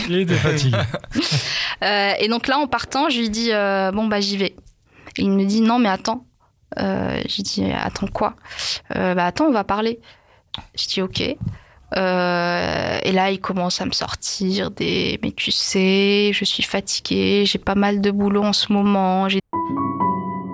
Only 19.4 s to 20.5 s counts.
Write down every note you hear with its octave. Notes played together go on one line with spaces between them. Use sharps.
E4 B5
C#3
C#6
C#3
F#3 B5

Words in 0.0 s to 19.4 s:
Il était fatigué. Euh, et donc là, en partant, je lui dis euh, bon bah j'y vais. Et il me dit non mais attends. Euh, je lui dis attends quoi? Euh, Bah attends, on va parler. Je dis ok. Euh, et là, il commence à me sortir des. Mais tu sais, je suis fatiguée, j'ai pas mal de boulot en ce moment, j'ai